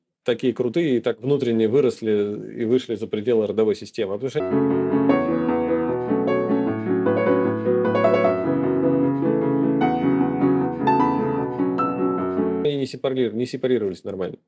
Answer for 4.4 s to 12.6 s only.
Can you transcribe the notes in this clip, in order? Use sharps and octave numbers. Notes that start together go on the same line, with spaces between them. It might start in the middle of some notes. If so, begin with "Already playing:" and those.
Already playing: F#2 E5
C#3 A3 C#4
F#2
C#3 A3 C#4
E2 C#5
E3 B3
E2
E3 B3
B2
F#3 A3 C#4
B2 C#5
F#3 A3 C#4
A2
F#3 C#4
A2 B4
C#5
F#3 C#4 B4
A2
F#3 B3
A2 B4
C#5
F#3 B3 E5
C#5
F#2 E5
C#3 E3 B3
F#2
C#3 E3 B3
C#3
E3 A3
C#3
E3 A3
E2 F#5
C#3 F#3 C#4
E2
C#3 F#3 C#4
E2
C#3 A3
A5
E2 B5
C#3 A3
B2
F#3 C#4
B2 E6
F#3 C#4
F#2
F#3 A3 C#4